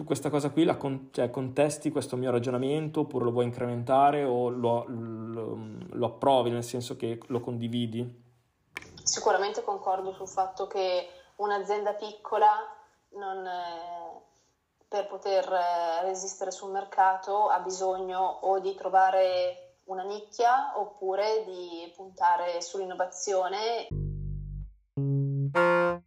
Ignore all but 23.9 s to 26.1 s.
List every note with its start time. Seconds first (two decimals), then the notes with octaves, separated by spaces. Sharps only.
23.91 G1
24.97 C#3
25.56 F3 A#5 C#6 F6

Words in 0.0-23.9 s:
questa cosa qui la con- cioè, contesti questo mio ragionamento oppure lo vuoi incrementare o lo, lo, lo approvi nel senso che lo condividi? Sicuramente concordo sul fatto che un'azienda piccola non, è per poter eh, resistere sul mercato ha bisogno o di trovare una nicchia oppure di puntare sull'innovazione